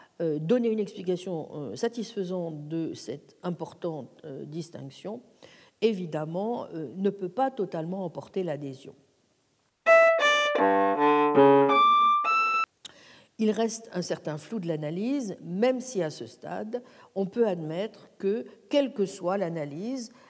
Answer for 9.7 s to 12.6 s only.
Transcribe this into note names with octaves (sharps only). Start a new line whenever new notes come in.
E5
D5
G2
D3
C#3
D6
E6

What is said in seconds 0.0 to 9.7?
donner une explication euh, satisfaisante de cette importante euh, distinction, évidemment, ne peut pas totalement emporter l'adhésion.